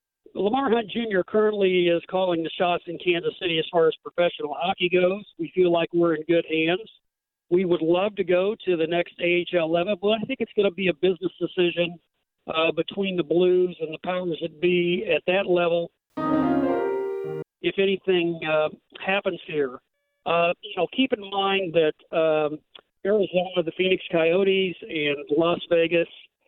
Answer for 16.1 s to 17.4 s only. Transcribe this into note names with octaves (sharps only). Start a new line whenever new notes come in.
F2 D#3 D#4
C#4
C4 D#4
C#4 F4
C5
G4 A#4
D#3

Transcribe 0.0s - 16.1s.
Lamar Hunt Jr. currently is calling the shots in Kansas City as far as professional hockey goes. We feel like we're in good hands. We would love to go to the next AHL level, but I think it's going to be a business decision uh, between the Blues and the powers that be at that level.